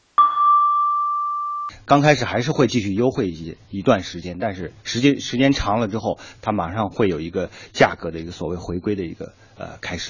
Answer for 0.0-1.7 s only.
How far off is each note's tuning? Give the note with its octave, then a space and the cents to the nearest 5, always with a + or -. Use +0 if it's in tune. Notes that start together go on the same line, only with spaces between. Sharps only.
D6 +0